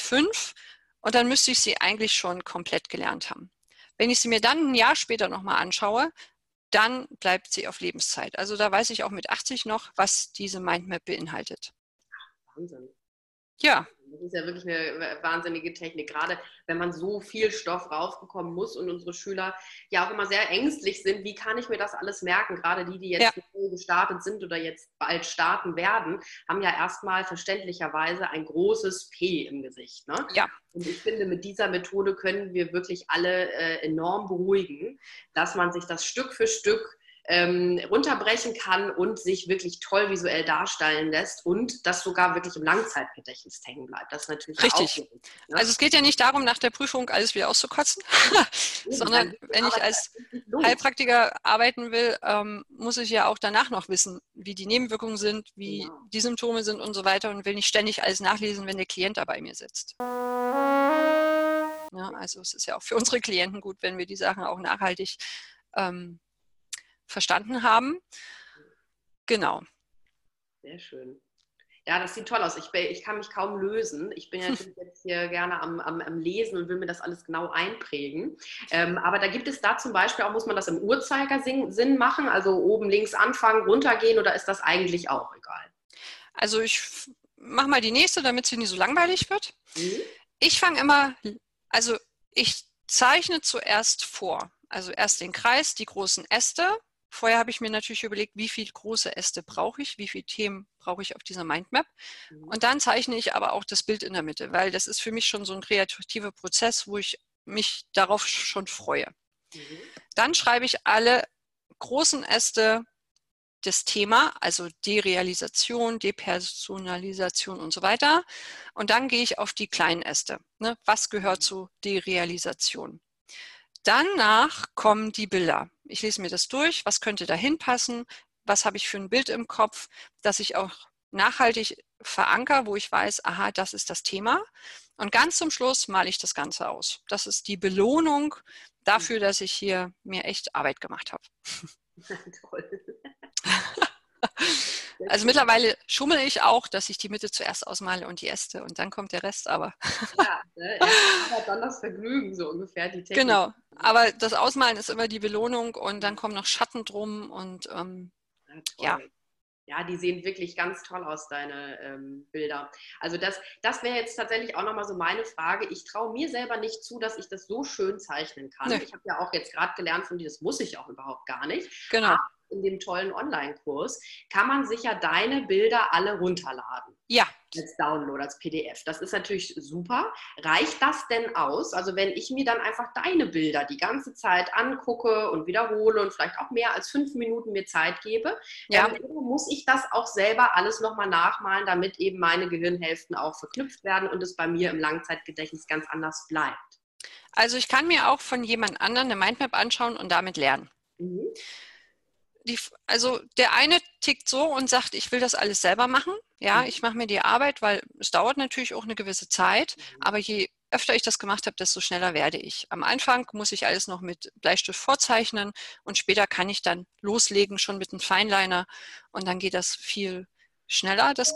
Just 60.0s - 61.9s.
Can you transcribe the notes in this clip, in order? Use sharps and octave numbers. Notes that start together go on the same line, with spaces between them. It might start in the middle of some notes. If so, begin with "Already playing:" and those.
Already playing: B3
C#4
D#4